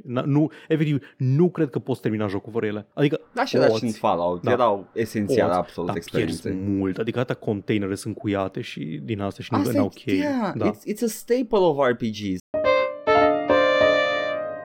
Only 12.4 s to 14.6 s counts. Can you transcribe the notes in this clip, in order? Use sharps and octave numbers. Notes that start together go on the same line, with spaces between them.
D#5
C5 D5
A4 D#5
F5
D#5
C5 D5
D#5